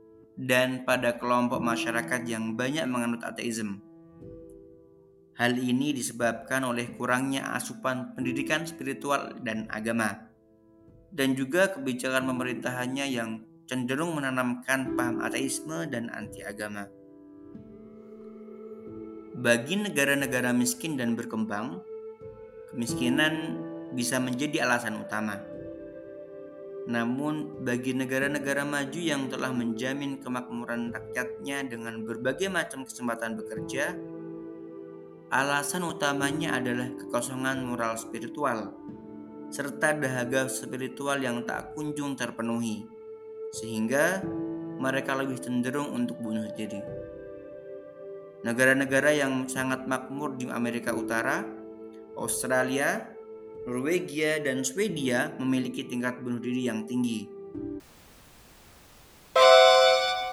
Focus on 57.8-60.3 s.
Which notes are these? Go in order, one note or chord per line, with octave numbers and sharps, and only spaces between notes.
C5 E5 F#5 D6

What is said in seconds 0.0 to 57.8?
dan pada kelompok masyarakat yang banyak menganut ateisme. Hal ini disebabkan oleh kurangnya asupan pendidikan spiritual dan agama, dan juga kebijakan pemerintahannya yang cenderung menanamkan paham ateisme dan anti-agama. Bagi negara-negara miskin dan berkembang, kemiskinan bisa menjadi alasan utama. Namun, bagi negara-negara maju yang telah menjamin kemakmuran rakyatnya dengan berbagai macam kesempatan bekerja, Alasan utamanya adalah kekosongan moral spiritual serta dahaga spiritual yang tak kunjung terpenuhi, sehingga mereka lebih cenderung untuk bunuh diri. Negara-negara yang sangat makmur di Amerika Utara, Australia, Norwegia, dan Swedia memiliki tingkat bunuh diri yang tinggi.